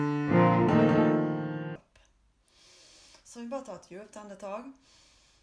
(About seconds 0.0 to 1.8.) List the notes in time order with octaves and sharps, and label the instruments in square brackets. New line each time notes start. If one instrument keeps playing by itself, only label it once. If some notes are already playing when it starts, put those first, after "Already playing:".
Already playing: [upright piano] D3
[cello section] A#2 F3 C4 F4 A#4
[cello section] A#2 A3 D#4 A4 [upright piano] D#3
[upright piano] F3
D#3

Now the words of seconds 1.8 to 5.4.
upp. Så vi bara tar ett djupt andetag.